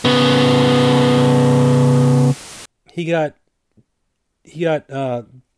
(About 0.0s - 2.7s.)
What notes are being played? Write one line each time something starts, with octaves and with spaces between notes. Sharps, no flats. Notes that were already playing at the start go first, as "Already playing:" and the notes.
C#3 B3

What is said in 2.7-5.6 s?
he got he got uh,